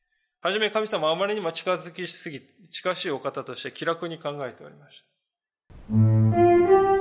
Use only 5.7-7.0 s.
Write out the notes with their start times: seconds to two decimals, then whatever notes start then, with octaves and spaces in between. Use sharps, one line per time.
5.91 A2
6.36 F4
6.68 G4